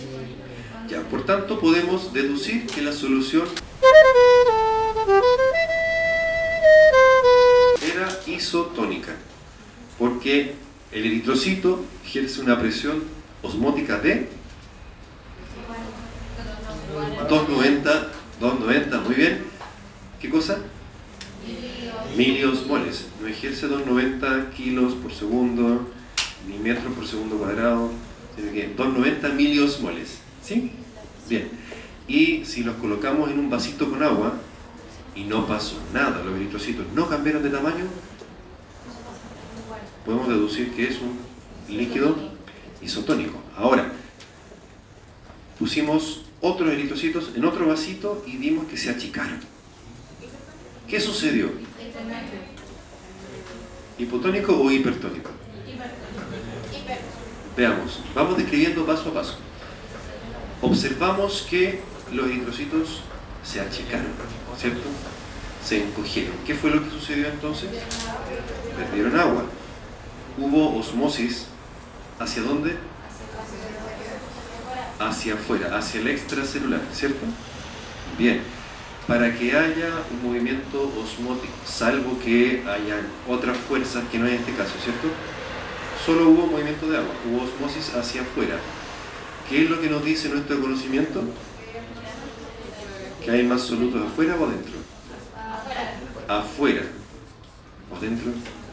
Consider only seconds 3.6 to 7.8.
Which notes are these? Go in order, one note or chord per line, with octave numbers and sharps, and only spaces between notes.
C5
D#5
C5
B4
B4
A4
A4
G4
B4
C5
E5
E5
E5
D#5
C5
B4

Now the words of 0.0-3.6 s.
Ya, por tanto, podemos deducir que la solución